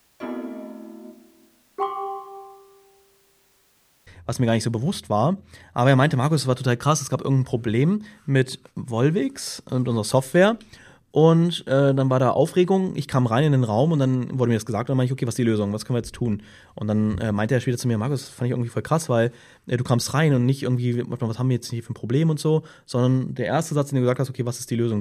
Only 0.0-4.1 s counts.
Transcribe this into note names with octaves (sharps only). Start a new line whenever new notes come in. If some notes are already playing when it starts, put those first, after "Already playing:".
A3 B3 C4 E4 F#4 D#5
G4 G5 C6 D6